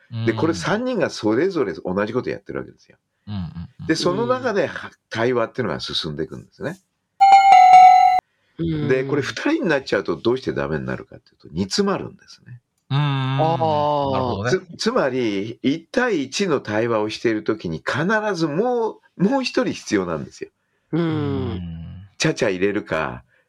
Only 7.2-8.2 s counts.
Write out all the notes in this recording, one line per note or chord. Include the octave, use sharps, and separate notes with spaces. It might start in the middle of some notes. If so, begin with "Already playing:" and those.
Already playing: G5
G5
F#5
F#5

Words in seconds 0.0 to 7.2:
うんで、これ3人がそれぞれ同じことやってるわけですよ。で、その中では会話っていうのが進んでいくんですね。